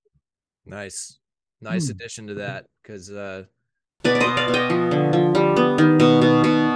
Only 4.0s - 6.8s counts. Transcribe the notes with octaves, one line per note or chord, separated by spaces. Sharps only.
B2 B4 D5
D5
C5 D#5
B2
D5 F5
B2
D#5 G5
F3
D3
F3
G3
B3
D#3
B2
B2
B2